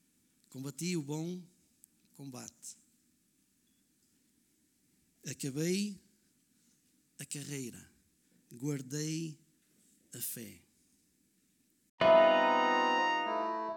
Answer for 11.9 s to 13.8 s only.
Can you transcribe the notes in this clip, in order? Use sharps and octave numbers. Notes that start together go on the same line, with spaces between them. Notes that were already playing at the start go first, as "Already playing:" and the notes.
G3 B3 C4 D#4 F4 B4 E5 A#5
A3 E4